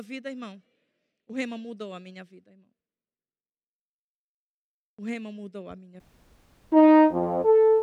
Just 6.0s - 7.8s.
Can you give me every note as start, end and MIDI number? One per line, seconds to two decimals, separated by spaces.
6.72 7.05 63
7.11 7.41 41
7.43 7.77 69